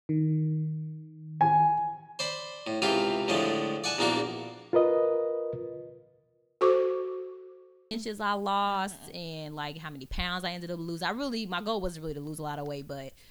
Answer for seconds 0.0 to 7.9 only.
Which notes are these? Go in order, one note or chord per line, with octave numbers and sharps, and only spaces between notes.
D#3
G#5
C5 D5 B5
A2
C#2 C3 E3 F4 G5
A2 D3 F3 G#3 A3
D5 F#5 G#5 A5
A#1 E2 A#3 D4 F#4 D6
F4 A#4 B4 D#5
F#4 A4 C5 C#6 D6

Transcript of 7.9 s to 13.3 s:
inches I lost mm-hmm. and like how many pounds I ended up losing. I really my goal wasn't really to lose a lot of weight, but